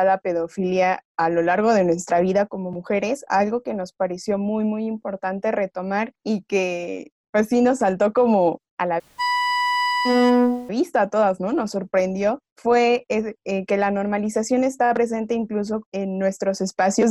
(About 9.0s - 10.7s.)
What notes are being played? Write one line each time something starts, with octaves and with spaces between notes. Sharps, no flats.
B5
B3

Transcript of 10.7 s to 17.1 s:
vista a todas, ¿no? Nos sorprendió, fue eh, que la normalización está presente incluso en nuestros espacios